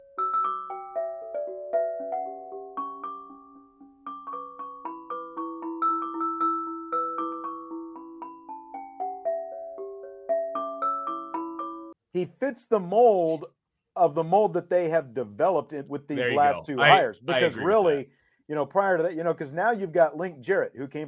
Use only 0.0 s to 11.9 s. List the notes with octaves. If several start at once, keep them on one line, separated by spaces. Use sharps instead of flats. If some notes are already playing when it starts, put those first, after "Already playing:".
Already playing: C#5
F#4 E6
E6
F#4 D6
F#4 G5
C#5 E5
A4
D5
F#4
B4 E5
C#4
F#5
G4
G4
C#4 C#6
C#4 D6
C#4
C#4
C#4
C#4 D6
C#6
B4 D6
C#4 C#6
E4 B5
B4 D6
E4 C#6
E4 B5
E6
E4
D6
E4
E6
E4 E6
E4
B4 E6
E4 D6
D6
E4 C#6
E4
C#4 B5
C#4 B5
C#4 A5
C#4 G5
G4 F#5
G4 E5
C#5
G4
C#5
C#4 E5
C#4 D6
C#5 E6
E4 D6
E4 B5
C#5 D6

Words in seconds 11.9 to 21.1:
he fits the mold of the mold that they have developed with these last go. two I, hires. Because really, you know, prior to that, you know, because now you've got Link Jarrett, who came